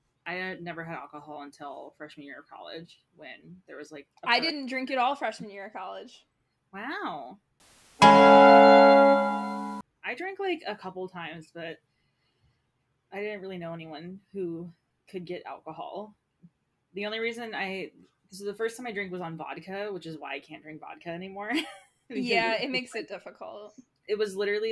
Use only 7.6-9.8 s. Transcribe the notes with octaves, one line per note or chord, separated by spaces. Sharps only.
G#3 C#4 A4 F5 F#5 B5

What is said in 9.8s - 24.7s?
I drank like a couple times, but I didn't really know anyone who could get alcohol. The only reason I so the first time I drank was on vodka, which is why I can't drink vodka anymore. Yeah, it makes it difficult. it was literally